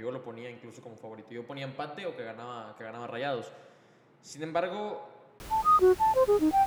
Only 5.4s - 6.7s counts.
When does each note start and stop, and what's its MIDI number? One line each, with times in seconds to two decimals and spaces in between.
5.50 5.61 81
5.64 5.79 87
5.81 5.92 66
6.00 6.12 81
6.15 6.23 72
6.28 6.39 68
6.40 6.51 63
6.52 6.62 79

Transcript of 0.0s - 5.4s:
Yo lo ponía incluso como favorito. Yo ponía empate o que ganaba, que ganaba Rayados. Sin embargo,